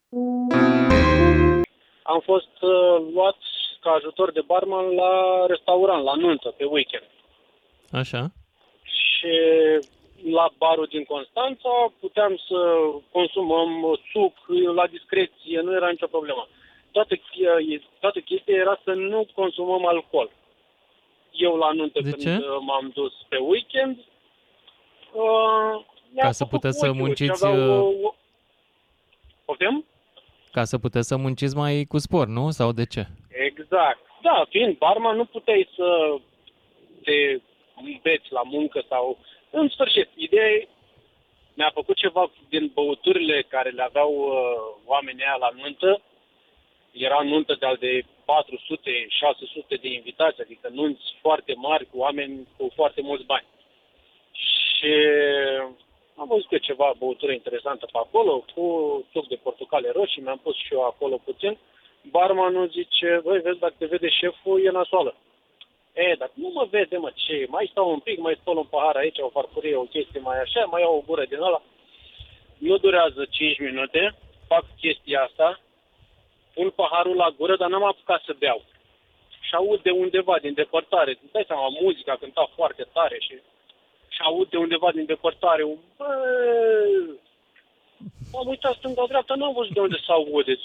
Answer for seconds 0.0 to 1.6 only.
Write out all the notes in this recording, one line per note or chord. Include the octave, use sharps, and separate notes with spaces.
B3
B2 C4 E4
D#2 C5
F4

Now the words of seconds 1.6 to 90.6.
am fost uh, luat ca ajutor de barman la restaurant, la nuntă, pe weekend. Așa. Și la barul din Constanța puteam să consumăm suc la discreție, nu era nicio problemă. Toată, chi- toată chestia era să nu consumăm alcool. eu la nuntă De când ce? uh, m-am dus pe weekend. Uh, mi-a Ca să făcut puteți să ochiul și munciți, aveau, uh, uh, Poftim? Ca să puteți să munciți mai cu spor, nu? Sau de ce? Exact. Da, fiind barman, nu puteai să te îmbeți la muncă sau... În sfârșit, ideea e, mi-a făcut ceva din băuturile care le aveau uh, oamenii aia la nuntă. Era nuntă de al de 400-600 de invitați, adică nunți foarte mari cu oameni cu foarte mulți bani. Și am văzut că ceva băutură interesantă pe acolo, cu suc de portocale roșii, mi-am pus și eu acolo puțin. Barmanul zice, băi, vezi, dacă te vede șeful, e nasoală. E, dar nu mă vede, mă, ce, mai stau un pic, mai spăl un pahar aici, o farfurie, o chestie mai așa, mai iau o gură din ăla. Nu durează 5 minute, fac chestia asta, pun paharul la gură, dar n-am apucat să beau. Și aud de undeva, din depărtare, îți dai seama, muzica cânta foarte tare și, și aud de undeva din depărtare un bă... M-am uitat stânga-dreapta, n-am văzut de unde se aude.